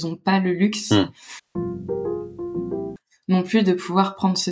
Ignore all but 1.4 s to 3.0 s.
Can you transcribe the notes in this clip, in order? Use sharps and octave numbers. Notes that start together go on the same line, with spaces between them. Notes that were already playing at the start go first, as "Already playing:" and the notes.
G1 F2 C3 F4
G4 A#4
F4 G#4
F4
C2 A#2 F3 C4 F4
E4 G4